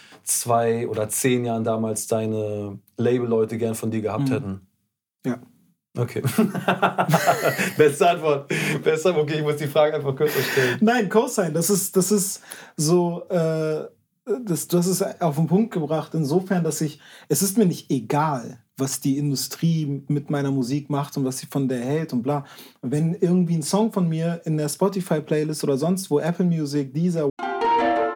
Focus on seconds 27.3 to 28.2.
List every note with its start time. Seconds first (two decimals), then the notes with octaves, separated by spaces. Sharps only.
27.39 F4 G4
27.61 E4 A#4
27.78 E4 C#5 D5 F5
27.96 F4 A4